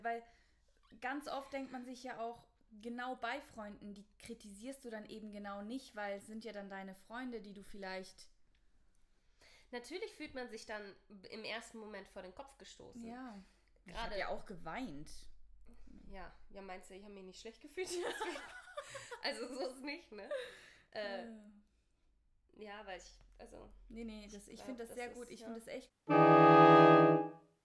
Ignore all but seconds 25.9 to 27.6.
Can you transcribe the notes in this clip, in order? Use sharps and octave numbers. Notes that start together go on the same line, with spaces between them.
D#3 E3 D4 D#4 G#4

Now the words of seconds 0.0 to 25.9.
weil ganz oft denkt man sich ja auch, genau bei Freunden, die kritisierst du dann eben genau nicht, weil es sind ja dann deine Freunde, die du vielleicht. Natürlich fühlt man sich dann im ersten Moment vor den Kopf gestoßen. Ja. Ich Gerade- habe ja auch geweint. Ja, ja meinst du, ich habe mich nicht schlecht gefühlt? also so ist nicht, ne? Äh, ja, weil ich, also, Nee, nee, das, ich glaub, finde das, das sehr ist- gut. Ich ja. finde es echt